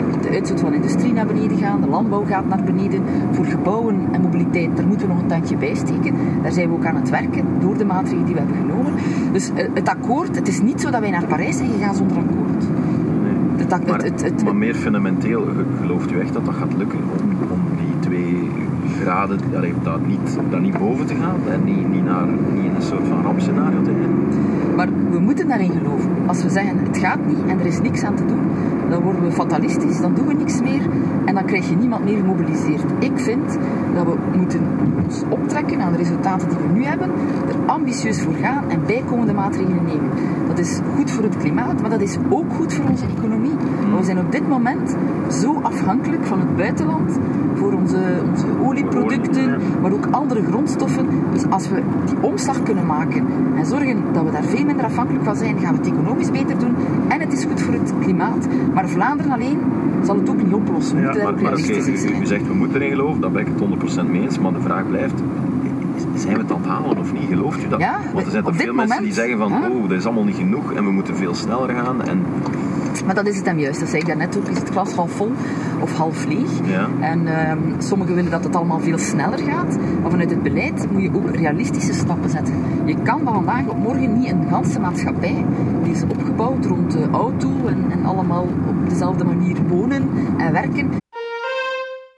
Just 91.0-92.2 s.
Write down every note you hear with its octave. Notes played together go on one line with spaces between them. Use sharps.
A#4
C5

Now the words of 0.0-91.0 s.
de uitstoot van industrie naar beneden gaan, de landbouw gaat naar beneden. Voor gebouwen en mobiliteit, daar moeten we nog een tandje bij steken. Daar zijn we ook aan het werken door de maatregelen die we hebben genomen. Dus eh, het akkoord, het is niet zo dat wij naar Parijs zijn gegaan zonder akkoord. Het, ak- Maar, het, het, maar meer fundamenteel, ge- gelooft u echt dat dat gaat lukken om, om die twee graden, daar, niet, daar niet boven te gaan en niet, niet, naar, niet in een soort van rampscenario te gaan? Maar we moeten daarin geloven. Als we zeggen het gaat niet en er is niks aan te doen, dan worden we fatalistisch, dan doen we niks meer en dan krijg je niemand meer gemobiliseerd. Ik vind dat we moeten ons optrekken aan de resultaten die we nu hebben, er ambitieus voor gaan en bijkomende maatregelen nemen. Dat is goed voor het klimaat, maar dat is ook goed voor onze economie. Want we zijn op dit moment zo afhankelijk van het buitenland voor onze, onze olieproducten, maar ook andere grondstoffen. Dus als we die omslag kunnen maken en zorgen dat we daar veel minder afhankelijk van zijn, gaan we het economisch beter doen en het is goed voor het klimaat. Maar Vlaanderen alleen zal het ook niet oplossen. We Ja, moeten daar Maar, ook u, u zegt we moeten erin geloven, daar ben ik het 100% mee eens. Maar de vraag blijft, zijn we het aan het halen of niet? Gelooft u dat? Ja, Want er zijn toch veel mensen die zeggen van, oh, dat is allemaal niet genoeg en we moeten veel sneller gaan. En Maar dat is het hem juist. Dat zei ik daarnet ook. Is het glas half vol of half leeg? Ja. En ehm, sommigen willen dat het allemaal veel sneller gaat. Maar vanuit het beleid moet je ook realistische stappen zetten. Je kan van vandaag op morgen niet een ganse maatschappij, die is opgebouwd rond de auto en, en allemaal op dezelfde manier wonen en werken.